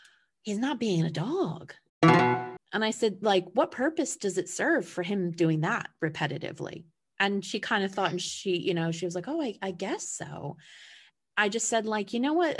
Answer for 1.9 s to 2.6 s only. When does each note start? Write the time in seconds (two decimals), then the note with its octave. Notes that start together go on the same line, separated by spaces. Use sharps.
2.03 E3
2.08 B2
2.13 F3
2.19 B2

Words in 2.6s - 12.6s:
And I said, like, what purpose does it serve for him doing that repetitively? And she kind of thought and she you know she was like oh I, I guess so. I just said like you know what?